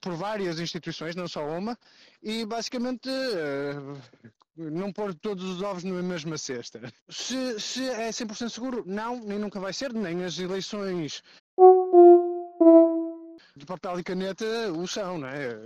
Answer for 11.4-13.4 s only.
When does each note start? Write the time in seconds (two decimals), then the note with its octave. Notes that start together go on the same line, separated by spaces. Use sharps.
11.59 F#4
11.93 F4
12.61 E4